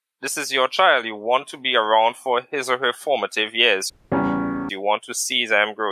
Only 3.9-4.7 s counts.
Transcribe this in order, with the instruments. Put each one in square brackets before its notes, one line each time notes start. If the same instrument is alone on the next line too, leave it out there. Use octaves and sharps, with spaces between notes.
[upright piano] E2 C#3 G3 C#4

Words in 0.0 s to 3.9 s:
this is your child. You want to be around for his or her formative years.